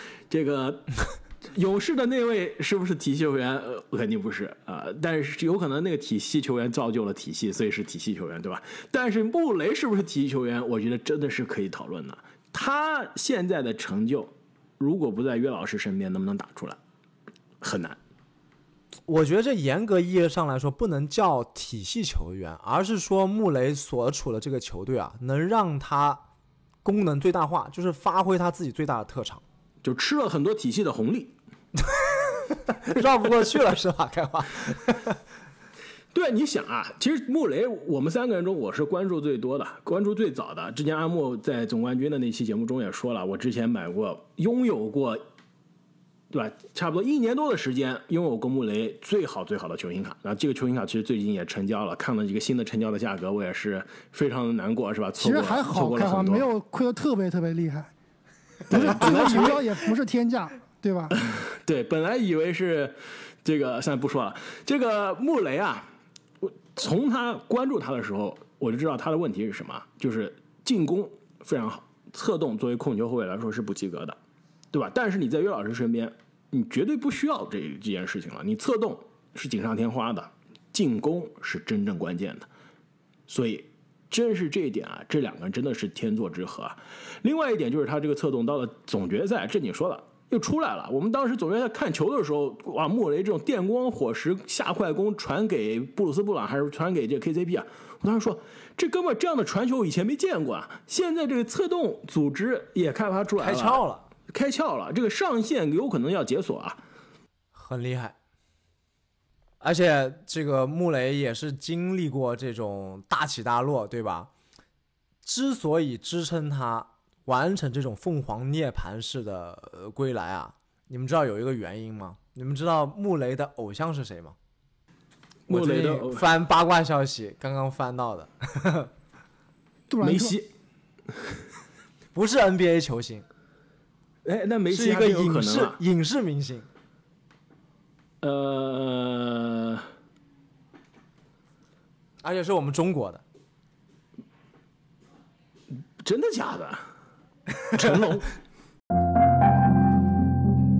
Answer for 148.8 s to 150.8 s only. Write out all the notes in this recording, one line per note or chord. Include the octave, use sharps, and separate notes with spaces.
F2 F5
C3 F5
G3 G5
F2
F2
C3
G3